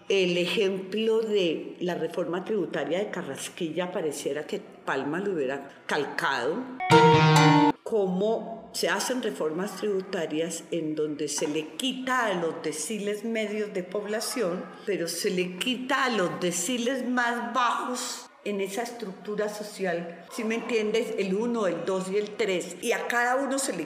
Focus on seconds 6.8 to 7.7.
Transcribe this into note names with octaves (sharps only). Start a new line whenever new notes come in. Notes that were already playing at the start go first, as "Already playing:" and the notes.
Already playing: F#4
E3 A#4
D#3
D4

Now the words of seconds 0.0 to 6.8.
El ejemplo de la reforma tributaria de Carrasquilla pareciera que Palma lo hubiera calcado,